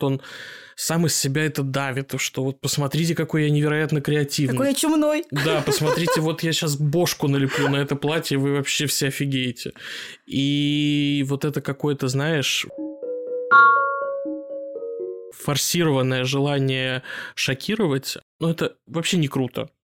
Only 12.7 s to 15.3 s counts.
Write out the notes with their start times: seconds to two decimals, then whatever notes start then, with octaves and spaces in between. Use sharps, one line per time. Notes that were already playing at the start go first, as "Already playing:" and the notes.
Already playing: C#5
12.78 D#4
13.03 B4
13.27 B4
13.51 A#4 C#6 F6
13.76 C#5
14.02 C#5
14.25 D#4
14.50 C#5
14.75 A#4
15.00 F#4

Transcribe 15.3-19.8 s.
форсированное желание шокировать, ну это вообще не круто.